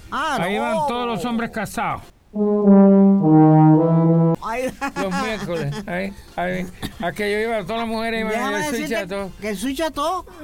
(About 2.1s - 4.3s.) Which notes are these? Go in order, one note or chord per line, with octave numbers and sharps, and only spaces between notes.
G#3
G3
D#3
E3
E3